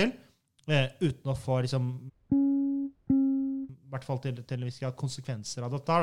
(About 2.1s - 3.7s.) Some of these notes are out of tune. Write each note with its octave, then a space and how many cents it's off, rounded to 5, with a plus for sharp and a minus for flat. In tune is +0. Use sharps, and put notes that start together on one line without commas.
C#4 +0
C#4 -45